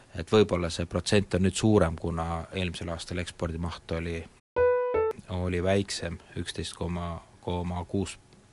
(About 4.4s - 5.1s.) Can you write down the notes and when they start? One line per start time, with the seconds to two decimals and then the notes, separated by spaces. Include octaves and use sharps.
4.56 B4
4.94 A4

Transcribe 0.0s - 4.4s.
et võib-olla see protsent on nüüd suurem, kuna eelmisel aastal ekspordimaht oli,